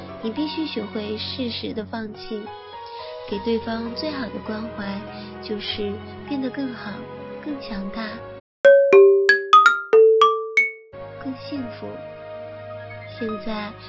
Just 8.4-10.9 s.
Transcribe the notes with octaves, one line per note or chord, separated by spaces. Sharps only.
C#5
G4
G#6
D#6
F6
A4
D6
C#7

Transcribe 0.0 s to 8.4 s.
你必须学会适时的放弃。给对方最好的关怀，就是变得更好、更强大、